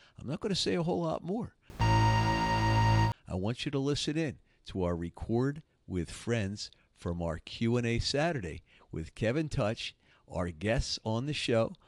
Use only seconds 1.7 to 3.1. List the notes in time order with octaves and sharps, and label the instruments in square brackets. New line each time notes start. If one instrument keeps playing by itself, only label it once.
[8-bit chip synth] A1 A2 A#5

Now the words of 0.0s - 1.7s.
I'm not going to say a whole lot more.